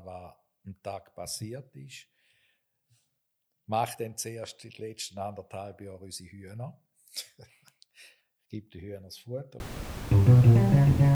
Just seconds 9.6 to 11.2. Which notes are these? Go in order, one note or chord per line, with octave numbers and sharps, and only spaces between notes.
G2
B2
A#2
G3
C#3
F1
C#3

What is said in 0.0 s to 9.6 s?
was am Tag passiert ist. Mache dann zuerst die letzten anderthalb Jahre unsere Hühner. ich gebe den Hühnern das Futter,